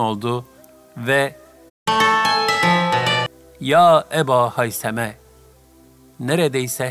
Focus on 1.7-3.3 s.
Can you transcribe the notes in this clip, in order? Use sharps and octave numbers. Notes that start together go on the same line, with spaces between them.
A3
A4
G#5
E5
F3
B2
D5